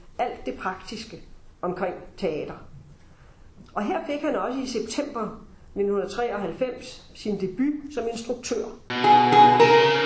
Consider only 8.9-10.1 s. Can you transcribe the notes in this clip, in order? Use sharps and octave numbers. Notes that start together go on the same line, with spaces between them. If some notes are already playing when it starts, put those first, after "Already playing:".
Already playing: B2
G#4
G#4
C#3 A#4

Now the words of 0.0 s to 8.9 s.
Alt det praktiske omkring teater. Og her fik han også i september 1993 sin debut som instruktør